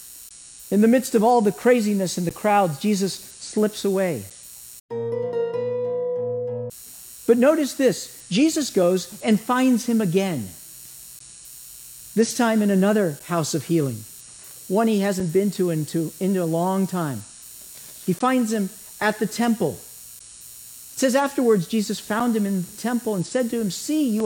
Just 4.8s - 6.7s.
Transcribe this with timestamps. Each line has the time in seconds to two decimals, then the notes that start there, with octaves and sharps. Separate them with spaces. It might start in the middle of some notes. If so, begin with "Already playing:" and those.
4.90 A#2 A#4
5.12 B4
5.22 F3
5.33 A#4
5.53 A#2 B4
5.84 F3
6.16 A#2
6.47 A#2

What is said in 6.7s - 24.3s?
But notice this Jesus goes and finds him again. This time in another house of healing, one he hasn't been to into, into a long time. He finds him at the temple. It says afterwards, Jesus found him in the temple and said to him, See, you